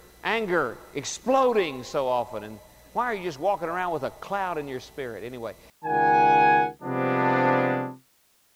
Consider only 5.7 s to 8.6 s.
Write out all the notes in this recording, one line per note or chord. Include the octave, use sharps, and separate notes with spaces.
C#2 D#3 F#5 G#5
C3 F3 G3 G#3 B3 D4